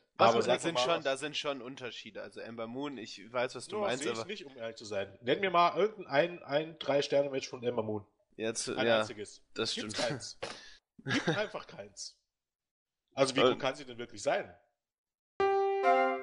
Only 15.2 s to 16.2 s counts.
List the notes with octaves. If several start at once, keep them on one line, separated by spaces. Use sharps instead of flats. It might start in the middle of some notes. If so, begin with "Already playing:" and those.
G4
C4 F5